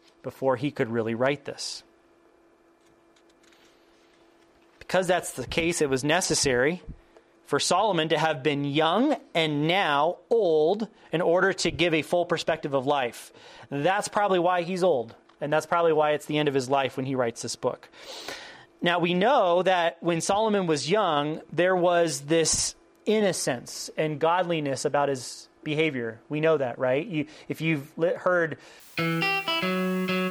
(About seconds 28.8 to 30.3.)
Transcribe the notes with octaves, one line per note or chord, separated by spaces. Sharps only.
E3
G4
E4
F#3
F#3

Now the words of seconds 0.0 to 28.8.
before he could really write this. Because that's the case, it was necessary for Solomon to have been young and now old in order to give a full perspective of life. That's probably why he's old, and that's probably why it's the end of his life when he writes this book. Now, we know that when Solomon was young, there was this innocence and godliness about his behavior. We know that, right? You, if you've heard